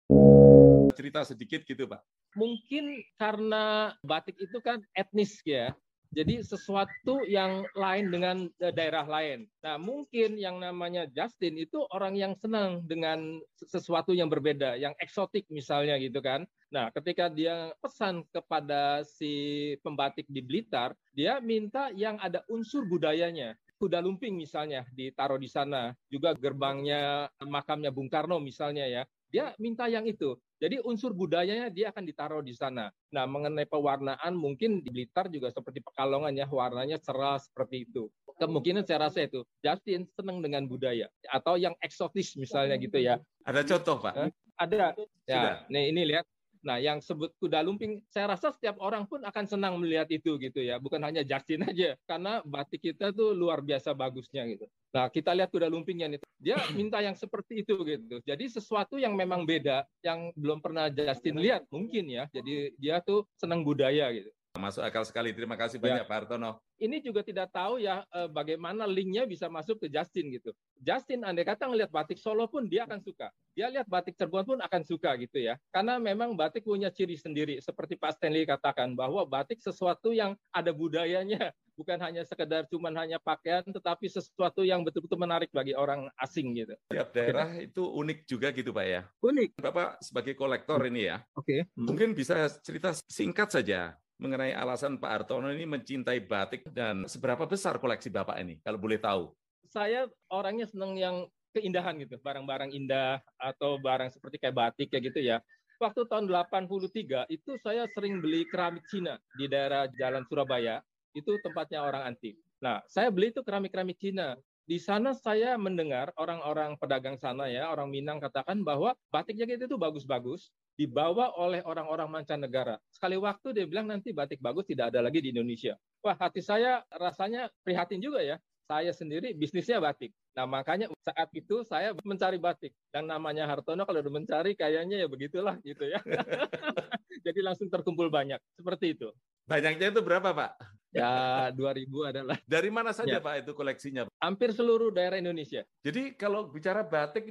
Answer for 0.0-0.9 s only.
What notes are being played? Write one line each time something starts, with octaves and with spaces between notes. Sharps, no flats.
C#2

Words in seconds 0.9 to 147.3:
cerita sedikit gitu Pak. Mungkin karena batik itu kan etnis ya. Jadi sesuatu yang lain dengan e, daerah lain. Nah, mungkin yang namanya Justin itu orang yang senang dengan sesuatu yang berbeda, yang eksotik misalnya gitu kan. Nah, ketika dia pesan kepada si pembatik di Blitar, dia minta yang ada unsur budayanya. Kuda lumping misalnya ditaruh di sana, juga gerbangnya makamnya Bung Karno misalnya ya. Dia minta yang itu. Jadi unsur budayanya dia akan ditaruh di sana. Nah, mengenai pewarnaan mungkin di Blitar juga seperti Pekalongan ya, warnanya cerah seperti itu. kemungkinan saya rasa itu Justin senang dengan budaya atau yang eksotis misalnya gitu ya. Ada contoh Pak? Ada. Ya, nih ini lihat Nah, yang sebut kuda lumping, saya rasa setiap orang pun akan senang melihat itu gitu ya, bukan hanya Justin aja, karena batik kita tuh luar biasa bagusnya gitu. Nah, kita lihat kuda lumpingnya nih, dia minta yang seperti itu gitu. Jadi sesuatu yang memang beda, yang belum pernah Justin lihat mungkin ya. Jadi dia tuh senang budaya gitu. Masuk akal sekali. Terima kasih banyak ya. Pak Hartono. Ini juga tidak tahu ya eh, bagaimana linknya bisa masuk ke Justin gitu. Justin andai kata ngelihat batik Solo pun dia akan suka. Dia lihat batik Cirebon pun akan suka gitu ya. Karena memang batik punya ciri sendiri. Seperti Pak Stanley katakan bahwa batik sesuatu yang ada budayanya. Bukan hanya sekedar cuman hanya pakaian, tetapi sesuatu yang betul-betul menarik bagi orang asing gitu. Tiap daerah itu unik juga gitu Pak ya? Unik. Bapak sebagai kolektor ini ya, Oke. Okay. mungkin bisa cerita singkat saja mengenai alasan Pak Hartono ini mencintai batik dan seberapa besar koleksi Bapak ini, kalau boleh tahu? Saya orangnya senang yang keindahan gitu, barang-barang indah atau barang seperti kayak batik kayak gitu ya. Waktu tahun 83 itu saya sering beli keramik Cina di daerah Jalan Surabaya, itu tempatnya orang antik. Nah, saya beli itu keramik-keramik Cina. Di sana saya mendengar orang-orang pedagang sana ya, orang Minang katakan bahwa batiknya itu bagus-bagus, dibawa oleh orang-orang mancanegara. Sekali waktu dia bilang nanti batik bagus tidak ada lagi di Indonesia. Wah, hati saya rasanya prihatin juga ya. Saya sendiri bisnisnya batik. Nah, makanya saat itu saya mencari batik. Yang namanya Hartono kalau udah mencari kayaknya ya begitulah gitu ya. Jadi langsung terkumpul banyak. Seperti itu. Banyaknya itu berapa, Pak? Ya, 2000 adalah. Dari mana saja ya. Pak itu koleksinya? Hampir seluruh daerah Indonesia. Jadi kalau bicara batik